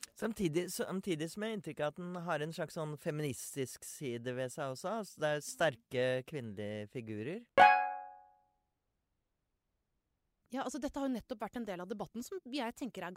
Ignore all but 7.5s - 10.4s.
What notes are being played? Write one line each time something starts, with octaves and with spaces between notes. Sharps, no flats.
C#5 F#5 G#5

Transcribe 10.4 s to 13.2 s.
Ja, altså Dette har jo nettopp vært en del av debatten som jeg tenker er